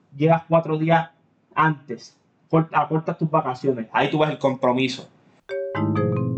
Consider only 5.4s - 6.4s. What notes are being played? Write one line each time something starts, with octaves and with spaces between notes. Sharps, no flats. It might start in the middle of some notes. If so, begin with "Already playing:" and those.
G4 C#5
G#2 D#3 G#3 A3 D#4 E4
B2 F3 G#4 C5
B2 C4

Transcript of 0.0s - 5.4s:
Llegas cuatro días antes. Acortas tus vacaciones. Ahí tú ves el compromiso.